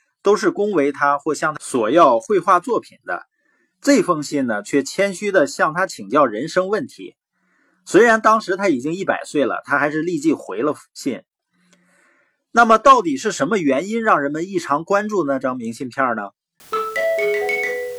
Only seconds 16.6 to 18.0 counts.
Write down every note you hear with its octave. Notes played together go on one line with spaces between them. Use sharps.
A4 E6
C#5 E5 B6
G#4 C#7
B6
B4 F#5
C#7
B4 B6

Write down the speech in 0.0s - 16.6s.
都是恭维他或向他索要绘画作品的。这封信呢，却谦虚地向他请教人生问题。虽然当时他已经一百岁了，他还是立即回了信。那么，到底是什么原因让人们异常关注那张明信片呢？